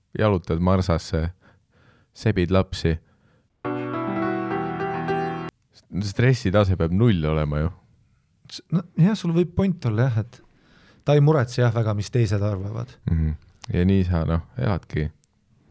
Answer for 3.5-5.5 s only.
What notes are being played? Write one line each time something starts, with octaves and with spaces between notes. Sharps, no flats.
B2 D4
E4
G3
E4
F#4
E2 G4
G4
E2
G4